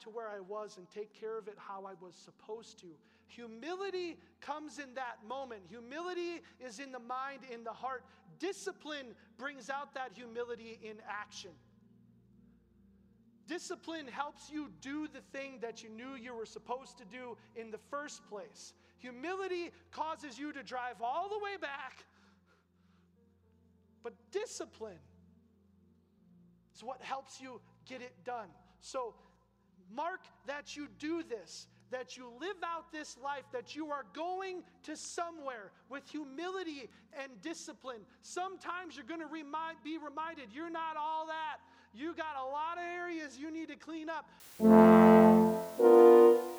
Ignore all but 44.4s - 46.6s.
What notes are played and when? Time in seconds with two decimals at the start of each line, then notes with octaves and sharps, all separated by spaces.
44.62 F2 A3
45.79 B3 D4 F4 A#4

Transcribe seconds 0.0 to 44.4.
to where I was and take care of it how I was supposed to. Humility comes in that moment. Humility is in the mind, in the heart. Discipline brings out that humility in action. Discipline helps you do the thing that you knew you were supposed to do in the first place. Humility causes you to drive all the way back. But discipline is what helps you get it done. So, mark that you do this, that you live out this life, that you are going to somewhere with humility and discipline. Sometimes you're going to remind, be reminded you're not all that. You got a lot of areas you need to clean up.